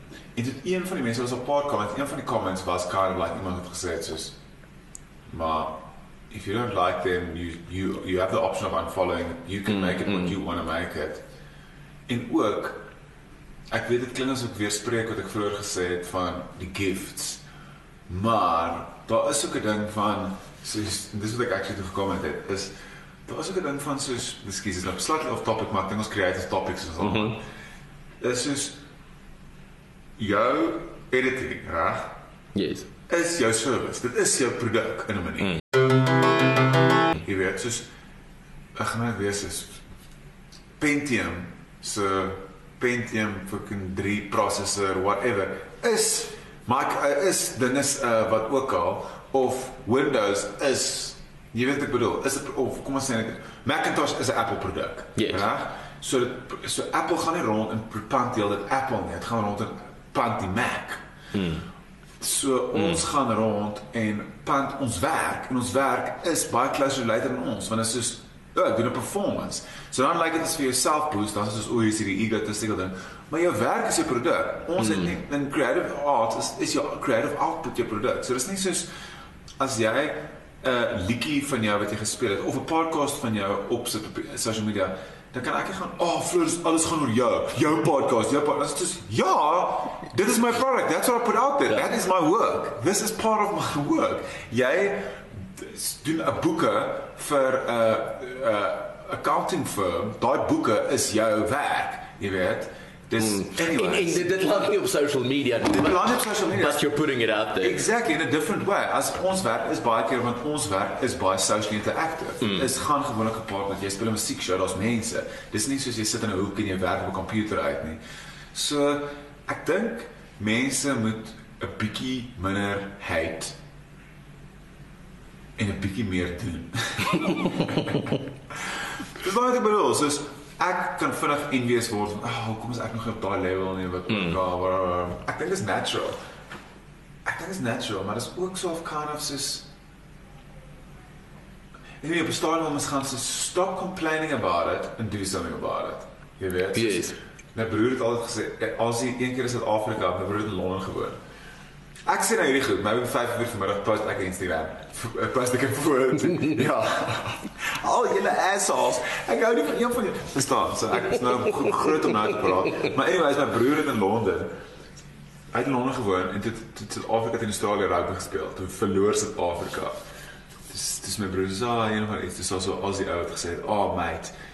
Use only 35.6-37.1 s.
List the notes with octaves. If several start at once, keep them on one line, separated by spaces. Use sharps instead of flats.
C3
C3
E3
A3
C3
C3
E3
A3